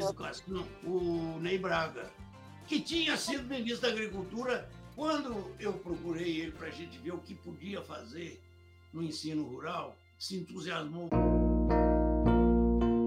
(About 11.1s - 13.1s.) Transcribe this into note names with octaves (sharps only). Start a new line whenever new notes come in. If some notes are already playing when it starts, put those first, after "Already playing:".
A#1 A#2 A#3 D#4
A#1 A#2 A#3 D#4
A#1 A#2 A#3 F4 A#4
A#2 A#3 F4 A#4